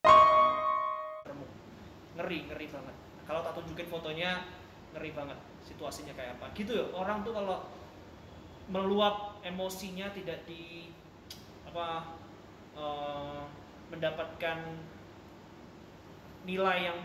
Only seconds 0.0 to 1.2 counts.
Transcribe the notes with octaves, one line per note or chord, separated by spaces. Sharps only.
D#5 C6 C#6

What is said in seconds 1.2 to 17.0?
remuk. Ngeri ngeri banget. Kalau tak tunjukin fotonya ngeri banget situasinya kayak apa. Gitu ya orang tuh kalau meluap emosinya tidak di apa eh, mendapatkan nilai yang